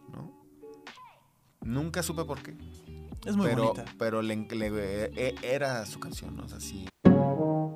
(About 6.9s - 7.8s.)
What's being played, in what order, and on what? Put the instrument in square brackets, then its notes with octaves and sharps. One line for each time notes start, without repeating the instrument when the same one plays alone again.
[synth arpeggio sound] G#2 F#3 B3 F#4 C#5 [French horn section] C#3
[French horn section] D#3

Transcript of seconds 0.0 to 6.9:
¿no? Nunca supe por qué, Es muy pero, bonita. pero le, le- e- era su canción, ¿no? O sea, sí,